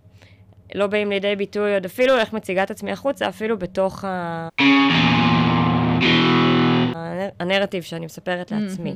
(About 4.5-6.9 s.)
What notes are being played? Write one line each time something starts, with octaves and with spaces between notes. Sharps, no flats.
C#3
E2 A#2
B2 E3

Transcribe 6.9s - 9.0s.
הנרטיב שאני מספרת לעצמי.